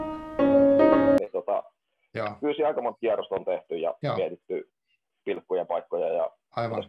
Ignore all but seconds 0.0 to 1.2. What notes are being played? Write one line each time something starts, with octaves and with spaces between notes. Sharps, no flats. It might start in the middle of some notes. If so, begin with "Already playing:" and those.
Already playing: D#4
C#4
D#4
C#4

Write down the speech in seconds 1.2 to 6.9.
Niin tota, kyllä siinä aika monta kierrosta on tehty ja Joo. mietitty pilkkujen paikkoja ja Aivan.